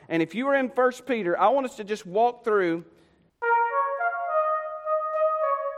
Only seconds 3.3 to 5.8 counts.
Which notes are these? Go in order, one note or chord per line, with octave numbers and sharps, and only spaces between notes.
A#4
C#5
F5
D#5
D#5
D#5
C#5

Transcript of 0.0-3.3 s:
And if you are in 1 Peter, I want us to just walk through